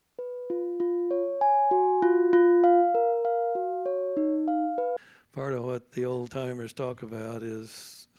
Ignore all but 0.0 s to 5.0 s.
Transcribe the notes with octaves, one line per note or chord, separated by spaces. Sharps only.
B4
F4
F4
C#5
G#5
F#4
F4
F4
F5
A#4
F5
F#4
C#5
D#4
F5
B4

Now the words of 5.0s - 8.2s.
part of what the old timers talk about is